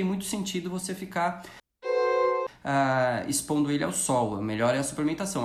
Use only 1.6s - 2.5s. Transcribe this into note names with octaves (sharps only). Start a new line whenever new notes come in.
F#4 A4 B4 C5